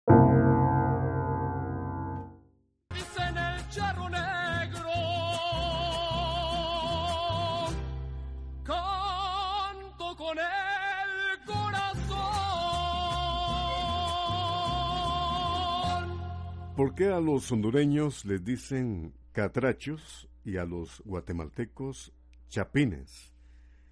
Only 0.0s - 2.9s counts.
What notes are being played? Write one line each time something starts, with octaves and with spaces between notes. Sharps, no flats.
F#1 C2 A#3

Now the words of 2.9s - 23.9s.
dicen el charro ¿Por qué a los hondureños les dicen catrachos y a los guatemaltecos chapines?